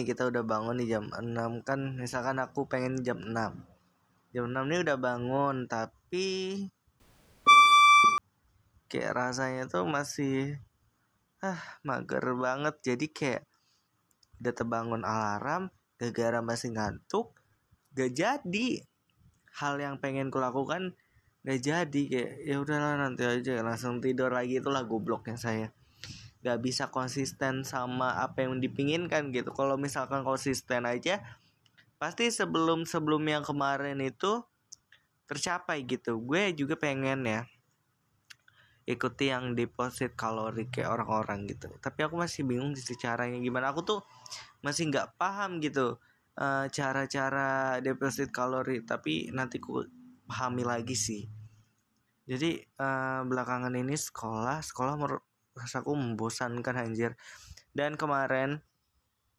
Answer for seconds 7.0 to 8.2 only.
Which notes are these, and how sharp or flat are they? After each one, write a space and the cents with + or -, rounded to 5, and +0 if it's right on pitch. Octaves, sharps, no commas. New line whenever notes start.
D6 -10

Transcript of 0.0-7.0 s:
nih kita udah bangun di jam 6 kan misalkan aku pengen jam 6 jam 6 nih udah bangun tapi